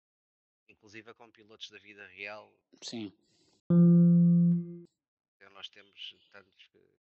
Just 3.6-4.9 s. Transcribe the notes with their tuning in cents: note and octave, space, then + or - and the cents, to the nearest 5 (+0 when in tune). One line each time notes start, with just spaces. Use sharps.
F3 -25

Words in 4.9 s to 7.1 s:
então nós temos tantos que